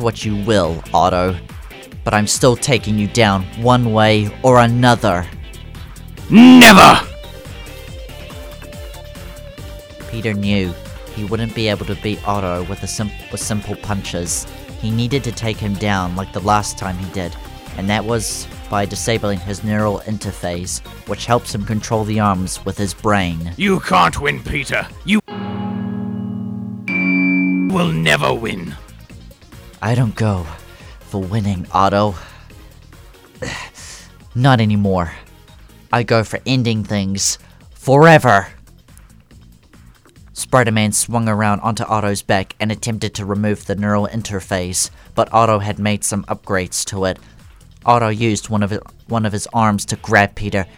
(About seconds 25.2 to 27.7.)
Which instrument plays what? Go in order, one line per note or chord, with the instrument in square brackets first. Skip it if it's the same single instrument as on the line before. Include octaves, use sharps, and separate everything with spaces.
[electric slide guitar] G2 A#2 G#4
[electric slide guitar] F#3 C#4 E4 [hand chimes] D7